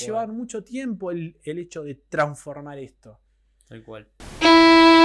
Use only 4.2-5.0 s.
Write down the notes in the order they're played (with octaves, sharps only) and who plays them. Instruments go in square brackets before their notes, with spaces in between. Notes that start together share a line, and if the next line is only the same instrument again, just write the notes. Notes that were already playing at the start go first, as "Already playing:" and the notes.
[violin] E4